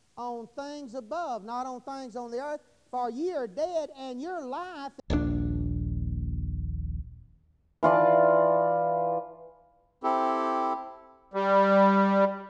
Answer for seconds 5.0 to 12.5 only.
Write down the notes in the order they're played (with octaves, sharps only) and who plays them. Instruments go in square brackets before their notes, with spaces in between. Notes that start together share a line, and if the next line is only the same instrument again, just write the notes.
[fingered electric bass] D#1 A#1 B2 D4
[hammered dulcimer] E3 F4 D5 A5
[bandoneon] C4 E4 G4 A4
[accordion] G3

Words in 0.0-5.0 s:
on things above, not on things on the earth. For ye are dead, and your life